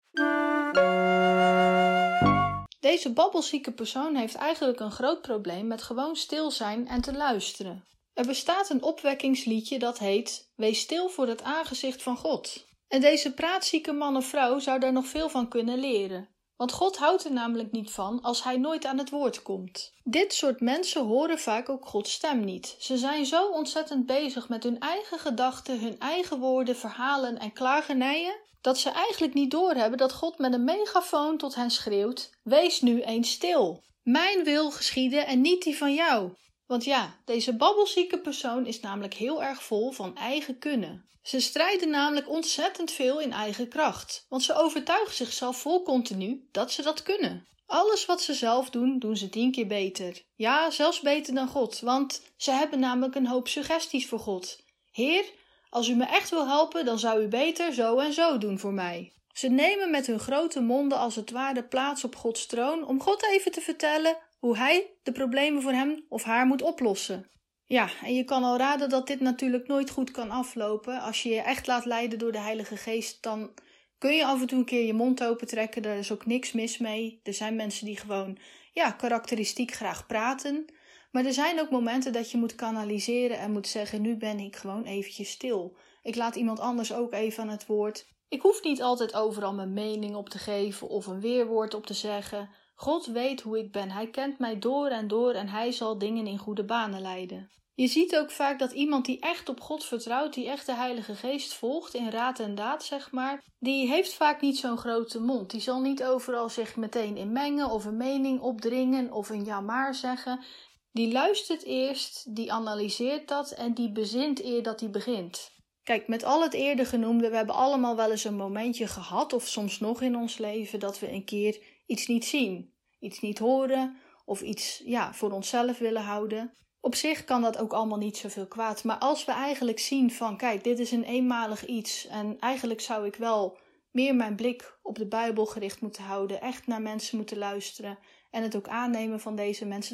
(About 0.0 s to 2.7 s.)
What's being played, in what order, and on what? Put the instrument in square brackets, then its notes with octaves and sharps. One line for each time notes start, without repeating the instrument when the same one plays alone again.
[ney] D4 [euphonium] E4 [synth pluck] G6
[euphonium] F#3 [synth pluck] C#5 F6 [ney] F5
[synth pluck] G1 G2 C#6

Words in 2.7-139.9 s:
Deze babbelzieke persoon heeft eigenlijk een groot probleem met gewoon stil zijn en te luisteren. Er bestaat een opwekkingsliedje dat heet Wees stil voor het aangezicht van God. En deze praatzieke man of vrouw zou daar nog veel van kunnen leren. Want God houdt er namelijk niet van als hij nooit aan het woord komt. Dit soort mensen horen vaak ook Gods stem niet. Ze zijn zo ontzettend bezig met hun eigen gedachten, hun eigen woorden, verhalen en klagenijen, dat ze eigenlijk niet doorhebben dat God met een megafoon tot hen schreeuwt: Wees nu eens stil. Mijn wil geschieden en niet die van jou. Want ja, deze babbelzieke persoon is namelijk heel erg vol van eigen kunnen. Ze strijden namelijk ontzettend veel in eigen kracht, want ze overtuigen zichzelf vol continu dat ze dat kunnen. Alles wat ze zelf doen, doen ze tien keer beter. Ja, zelfs beter dan God, want ze hebben namelijk een hoop suggesties voor God. Heer, als u me echt wil helpen, dan zou u beter zo en zo doen voor mij. Ze nemen met hun grote monden als het ware plaats op Gods troon om God even te vertellen hoe hij de problemen voor hem of haar moet oplossen. Ja, en je kan al raden dat dit natuurlijk nooit goed kan aflopen. Als je je echt laat leiden door de Heilige Geest, dan kun je af en toe een keer je mond open trekken. Daar is ook niks mis mee. Er zijn mensen die gewoon, ja, karakteristiek graag praten. Maar er zijn ook momenten dat je moet kanaliseren en moet zeggen: nu ben ik gewoon eventjes stil. Ik laat iemand anders ook even aan het woord. Ik hoef niet altijd overal mijn mening op te geven of een weerwoord op te zeggen. God weet hoe ik ben. Hij kent mij door en door en hij zal dingen in goede banen leiden. Je ziet ook vaak dat iemand die echt op God vertrouwt, die echt de Heilige Geest volgt in raad en daad, zeg maar, die heeft vaak niet zo'n grote mond. Die zal niet overal zich meteen in mengen of een mening opdringen of een ja maar zeggen. Die luistert eerst, die analyseert dat en die bezint eer dat hij begint. Kijk, met al het eerder genoemde, we hebben allemaal wel eens een momentje gehad, of soms nog in ons leven, dat we een keer iets niet zien, iets niet horen, of iets ja, voor onszelf willen houden. Op zich kan dat ook allemaal niet zoveel kwaad. Maar als we eigenlijk zien van kijk, dit is een eenmalig iets. En eigenlijk zou ik wel meer mijn blik op de Bijbel gericht moeten houden. Echt naar mensen moeten luisteren. En het ook aannemen van deze mensen.